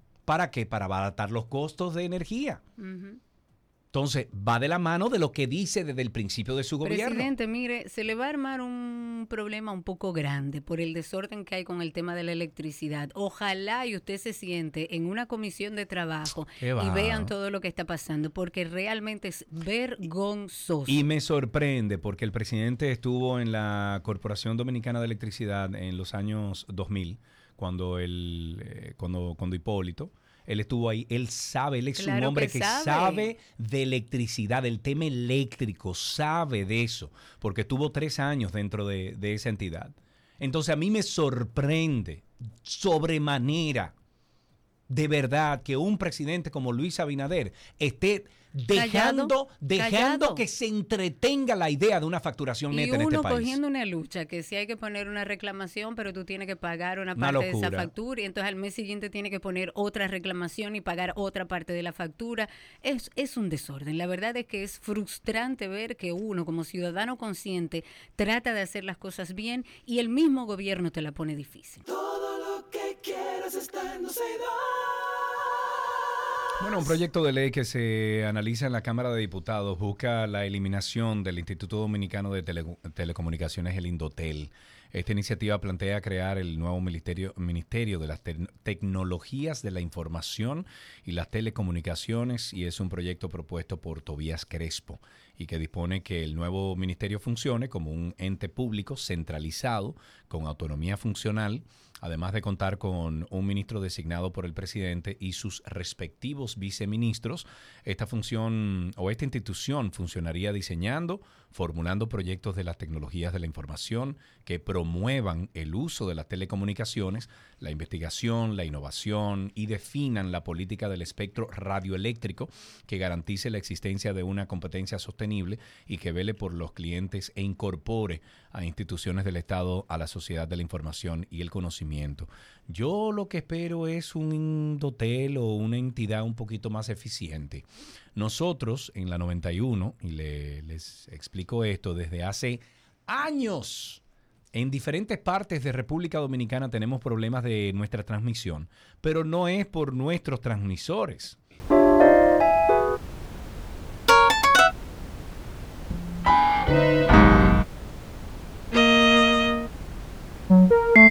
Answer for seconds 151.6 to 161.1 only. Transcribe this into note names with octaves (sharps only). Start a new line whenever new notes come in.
D4 F4 G4 C#5 E5
D#4 F4 C5 D5 D#5 F5
E5 G#5
F#4 G#4 B4
A#4 C#5
A5
C#5 C#6
E5 F#5
F3
F3 B3 D4 G5 G#5 B5
D3 A#3 D#4 B4 C5 E5
F1 A#1 D#2 G#2 F#3 B3 G4
A#3 D#5
F#3
A#4
A3 C7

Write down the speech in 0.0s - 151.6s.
¿Para qué? Para abaratar los costos de energía. Entonces, va de la mano de lo que dice desde el principio de su gobierno. Presidente, mire, se le va a armar un problema un poco grande por el desorden que hay con el tema de la electricidad. Ojalá y usted se siente en una comisión de trabajo y vean todo lo que está pasando, porque realmente es vergonzoso. Y me sorprende porque el presidente estuvo en la Corporación Dominicana de Electricidad en los años 2000, cuando, el, eh, cuando, cuando Hipólito, él estuvo ahí, él sabe, él es un hombre que que, sabe. sabe. de electricidad, del tema eléctrico, sabe de eso, porque estuvo tres años dentro de, de esa entidad. Entonces a mí me sorprende sobremanera de verdad que un presidente como Luis Abinader esté dejando, Callado, dejando callado. que se entretenga la idea de una facturación y neta en uno este país. cogiendo una lucha, que si hay que poner una reclamación, pero tú tienes que pagar una Una parte de esa factura y entonces al mes siguiente tiene que poner otra reclamación y pagar otra parte de la factura. Es, es un desorden. La verdad es que es frustrante ver que uno como ciudadano consciente trata de hacer las cosas bien y el mismo gobierno te la pone difícil. Bueno, un proyecto de ley que se analiza en la Cámara de Diputados busca la eliminación del Instituto Dominicano de Telecomunicaciones, el Indotel. Esta iniciativa plantea crear el nuevo Ministerio, ministerio de las Tecnologías de la Información y las Telecomunicaciones y es un proyecto propuesto por Tobías Crespo y que dispone que el nuevo ministerio funcione como un ente público centralizado con autonomía funcional además de contar con un ministro designado por el presidente y sus respectivos viceministros, esta función o esta institución funcionaría diseñando, formulando proyectos de las tecnologías de la información que promuevan el uso de las telecomunicaciones, la investigación, la innovación y definan la política del espectro radioeléctrico que garantice la existencia de una competencia sostenible y que vele por los clientes e incorpore a instituciones del Estado a la sociedad de la información y el conocimiento yo lo que espero es un dotel o una entidad un poquito más eficiente. Nosotros en la 91, y les explico esto, desde hace años, en diferentes partes de República Dominicana tenemos problemas de nuestra transmisión, pero no es por nuestros transmisores